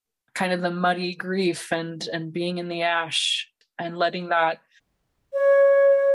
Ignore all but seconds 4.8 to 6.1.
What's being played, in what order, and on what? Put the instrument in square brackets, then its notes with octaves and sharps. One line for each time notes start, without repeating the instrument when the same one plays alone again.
[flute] C#5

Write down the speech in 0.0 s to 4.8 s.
kind of the muddy grief and and being in the ash and letting that